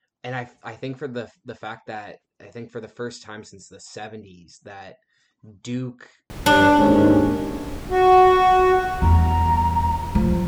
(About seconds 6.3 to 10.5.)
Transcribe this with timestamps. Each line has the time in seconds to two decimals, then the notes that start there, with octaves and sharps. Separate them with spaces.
6.46 G2 D4
6.78 D#2 G#2 C#4
7.90 F#4
9.02 E2 G3 A#5
10.15 F3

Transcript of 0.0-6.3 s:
and I I think for the the fact that I think for the first time since the '70s that Duke,